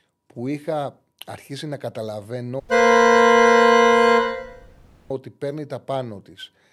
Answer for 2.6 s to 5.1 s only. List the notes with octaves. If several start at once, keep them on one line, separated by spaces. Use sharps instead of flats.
A#3 B4 C5 F#6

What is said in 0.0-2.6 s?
που είχα αρχίσει να καταλαβαίνω